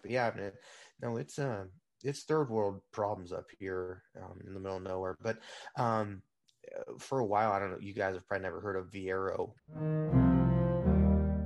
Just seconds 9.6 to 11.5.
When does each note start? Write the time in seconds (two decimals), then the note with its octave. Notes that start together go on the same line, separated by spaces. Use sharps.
9.73 D#3
10.09 C2 C3 F3
10.83 D#2 G3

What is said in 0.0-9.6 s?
But yeah, I mean, no, it's um it's third world problems up here um, in the middle of nowhere. But um, uh, for a while, I don't know. You guys have probably never heard of Viaero.